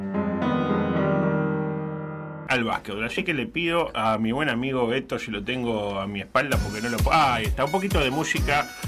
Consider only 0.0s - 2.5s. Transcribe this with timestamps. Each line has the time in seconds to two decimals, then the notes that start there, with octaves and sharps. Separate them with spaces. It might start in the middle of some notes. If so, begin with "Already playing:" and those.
Already playing: G2
0.14 F2 G#3
0.42 D#3 B3
0.69 F2 G#3
0.95 D#3 G3
1.23 D#3